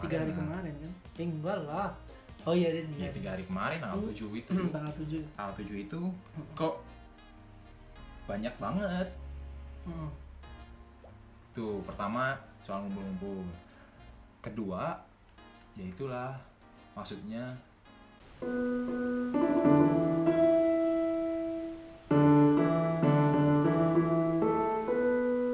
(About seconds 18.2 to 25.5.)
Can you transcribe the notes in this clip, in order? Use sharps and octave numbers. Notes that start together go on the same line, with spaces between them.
B3
B3
D4
E4
D4
E4
D3 D4
E3 E4
E4 E5
D3 D4
E3 E4
D3 D4
D3 D4
E3 E4
E3 E4
A3 A4
B3 B4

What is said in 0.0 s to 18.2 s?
tiga hari kemarin kan tinggal lah oh iya ini Ya tiga hari kemarin tanggal Hmm. tujuh itu. tanggal tujuh Tanggal tujuh itu kok banyak banget. Hmm. Tuh pertama soal ngumpul-ngumpul. Kedua ya itulah maksudnya